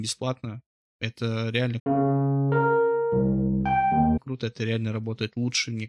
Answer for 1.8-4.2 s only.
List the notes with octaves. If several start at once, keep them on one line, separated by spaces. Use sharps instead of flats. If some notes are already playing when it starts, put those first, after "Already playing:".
C#3
A#4
C2
G5
D#2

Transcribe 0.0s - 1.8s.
бесплатно. Это реально